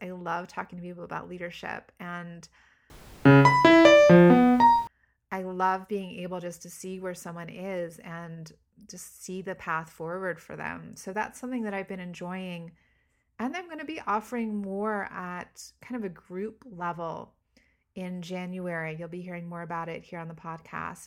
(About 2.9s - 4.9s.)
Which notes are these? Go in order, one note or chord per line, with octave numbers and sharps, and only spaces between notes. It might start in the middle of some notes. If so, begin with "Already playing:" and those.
C#3
B5
E4
D5
F3
B3
A#5